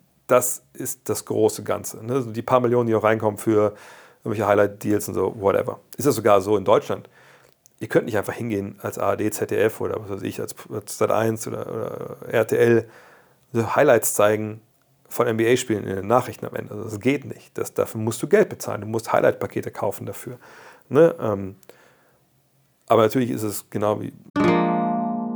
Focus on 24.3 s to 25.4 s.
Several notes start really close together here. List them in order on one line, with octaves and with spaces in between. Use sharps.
D4 G#3 F3 A#3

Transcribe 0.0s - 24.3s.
das ist das große Ganze. Ne? Die paar Millionen, die auch reinkommen für irgendwelche Highlight-Deals und so, whatever. Ist das sogar so in Deutschland? ihr könnt nicht einfach hingehen als ARD, ZDF oder was weiß ich, als, als Sat1 oder, oder RTL, so Highlights zeigen von NBA-Spielen in den Nachrichten am Ende. Also das geht nicht. Das, dafür musst du Geld bezahlen. Du musst Highlight-Pakete kaufen dafür. Ne? Ähm, aber natürlich ist es genau wie